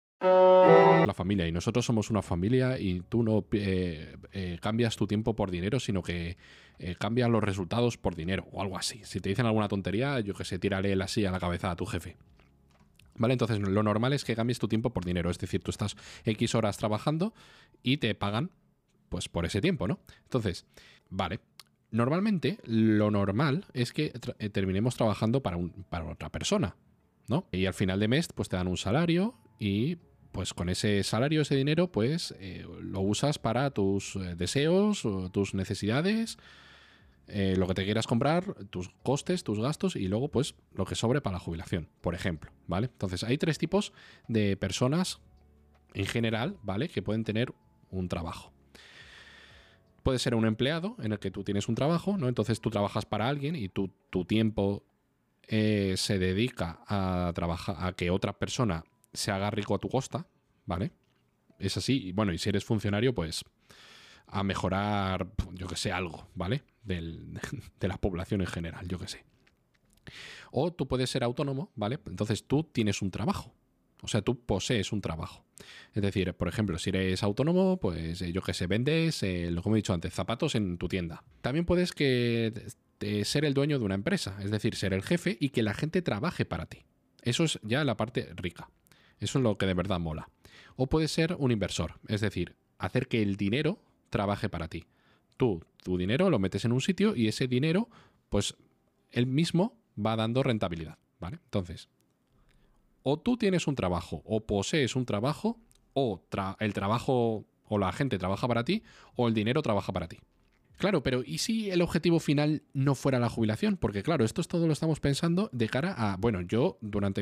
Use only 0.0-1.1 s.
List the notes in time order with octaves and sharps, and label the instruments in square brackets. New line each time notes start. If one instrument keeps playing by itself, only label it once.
[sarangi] F#3
[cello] E3 [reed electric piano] E4 G4 B4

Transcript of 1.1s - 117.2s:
la familia y nosotros somos una familia y tú no eh, cambias tu tiempo por dinero, sino que cambias los resultados por dinero o algo así. Si te dicen alguna tontería, yo que sé, tírale la silla a la cabeza a tu jefe. ¿Vale? Entonces lo normal es que cambies tu tiempo por dinero, es decir, tú estás X horas trabajando y te pagan pues por ese tiempo, ¿no? Entonces, vale. Normalmente, lo normal es que eh, terminemos trabajando para, un, para otra persona, ¿no? Y al final de mes, pues te dan un salario y pues con ese salario, ese dinero, pues eh, lo usas para tus eh, deseos, tus necesidades, lo que te quieras comprar, tus costes, tus gastos y luego pues lo que sobre para la jubilación, por ejemplo, ¿vale? Entonces hay tres tipos de personas en general, ¿vale? Que pueden tener un trabajo. Puede ser un empleado en el que tú tienes un trabajo, ¿no? Entonces tú trabajas para alguien y tu tiempo eh, se dedica a trabajar a que otra persona se haga rico a tu costa, ¿vale? Es así. Y bueno, y si eres funcionario, pues a mejorar, yo que sé, algo, ¿vale? de la población en general, yo que sé. O tú puedes ser autónomo, ¿vale? Entonces tú tienes un trabajo. O sea, tú posees un trabajo. Es decir, por ejemplo, si eres autónomo, pues eh, yo que sé, vendes, eh, lo como he dicho antes, zapatos en tu tienda. También puedes que ser el dueño de una empresa, es decir, ser el jefe y que la gente trabaje para ti. Eso es ya la parte rica. Eso es lo que de verdad mola. O puedes ser un inversor, es decir, hacer que el dinero trabaje para ti. Tú, tu dinero lo metes en un sitio y ese dinero, pues él mismo va dando rentabilidad. ¿Vale? Entonces, o tú tienes un trabajo, o posees un trabajo, o el trabajo o la gente trabaja para ti, o el dinero trabaja para ti. Claro, pero ¿y si el objetivo final no fuera la jubilación? Porque claro, esto es todo lo estamos pensando de cara a, bueno, yo durante